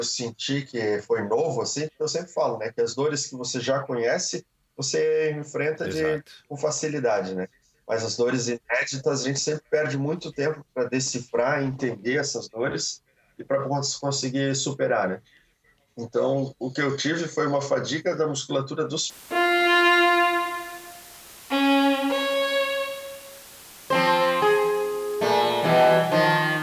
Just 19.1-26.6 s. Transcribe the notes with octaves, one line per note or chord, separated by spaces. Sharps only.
F4
C#4
C#5
F3 C4 C5
G#4
A#2 A3
B2 E3 G3
D#3 F3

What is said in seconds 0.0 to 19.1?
senti que foi novo, assim, eu sempre falo, né, que as dores que você já conhece, você enfrenta de, com facilidade, né? Mas as dores inéditas, a gente sempre perde muito tempo para decifrar e entender essas dores e para conseguir superar, né? Então, o que eu tive foi uma fadiga da musculatura dos